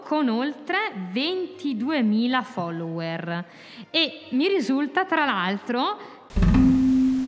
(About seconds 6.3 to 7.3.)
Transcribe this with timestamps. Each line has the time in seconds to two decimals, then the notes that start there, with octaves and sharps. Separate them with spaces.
6.36 G3
6.42 E3
6.48 G#3
6.54 C4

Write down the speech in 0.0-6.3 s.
con oltre 22.000 follower e mi risulta tra l'altro